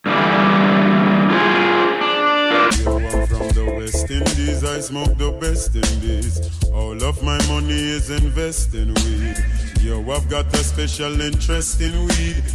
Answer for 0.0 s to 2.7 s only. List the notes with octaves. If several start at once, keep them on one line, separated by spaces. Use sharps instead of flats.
G2 D3 E3 G3
F4 G#4 C5
D4
F4 A#4 B4 D5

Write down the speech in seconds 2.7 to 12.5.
Yo, I'm from the West Indies, I smoke the best Indies. All of my money is investing weed. Yo, I've got a special interest in weed.